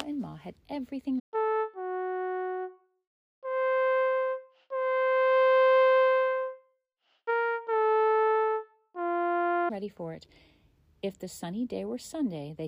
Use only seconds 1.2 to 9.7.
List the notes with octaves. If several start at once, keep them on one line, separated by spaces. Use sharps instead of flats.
A4
F#4
C5
C5
A#4
A4
F4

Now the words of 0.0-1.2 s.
and Ma had everything